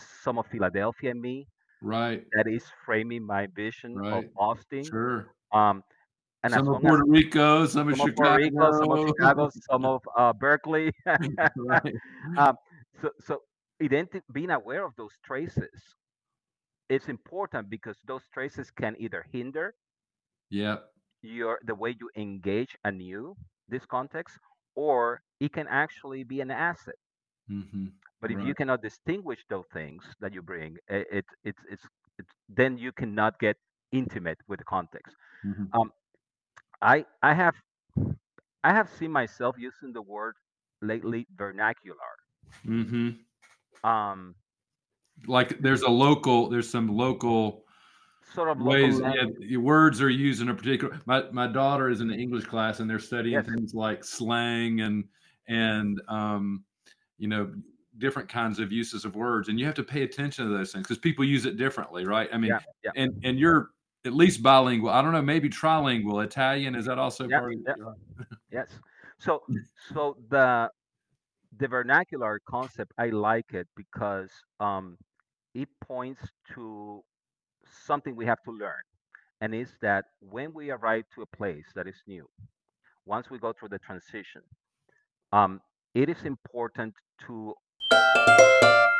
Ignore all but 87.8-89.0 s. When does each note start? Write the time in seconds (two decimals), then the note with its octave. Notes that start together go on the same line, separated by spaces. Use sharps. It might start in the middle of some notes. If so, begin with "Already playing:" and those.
Already playing: G7
87.91 E5 G5 F6
88.15 D5 F5 E7
88.27 F5
88.38 C5 E5 C7
88.62 D5 F5 F6